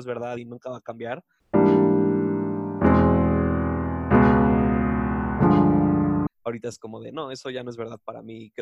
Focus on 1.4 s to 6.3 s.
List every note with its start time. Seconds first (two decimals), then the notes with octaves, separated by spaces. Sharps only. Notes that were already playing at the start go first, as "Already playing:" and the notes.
1.53 G#2 E3 G3 A#3 D4
2.81 E2 B2 G#3 C4
4.11 C#2 B2 G#3 B3
5.39 G2 D3 F3 G#3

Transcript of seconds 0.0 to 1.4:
verdad y nunca va a cambiar,